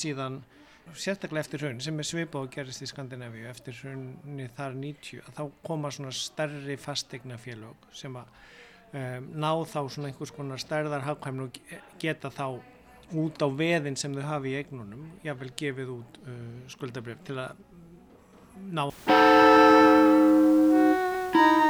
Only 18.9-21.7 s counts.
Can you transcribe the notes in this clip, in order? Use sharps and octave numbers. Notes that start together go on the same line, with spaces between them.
D#4 A4 C5 F#5
F#4
D#4 E4 A#5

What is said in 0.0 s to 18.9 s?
síðan sérstaklega eftir hraun sem er svipað og gerist í Skandinavíu eftir hraunni þar 90 þá koma svona stærri fastegna félög sem að um, ná þá svona einhvers konar stærðar hafkvæmnu og geta þá út á veðin sem þau hafi í eignunum jáfnvel gefið út uh, skuldabrjöf til að ná